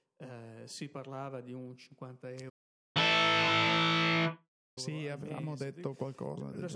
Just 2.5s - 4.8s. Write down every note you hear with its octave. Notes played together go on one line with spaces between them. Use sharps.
E3 A4